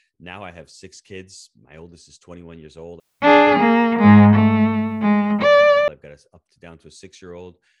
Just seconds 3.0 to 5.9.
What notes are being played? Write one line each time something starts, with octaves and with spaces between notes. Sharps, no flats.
D4 G#4
A#3
G#2 G#3
A3
G#3
D5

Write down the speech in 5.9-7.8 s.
I've got us up to down to a six year old.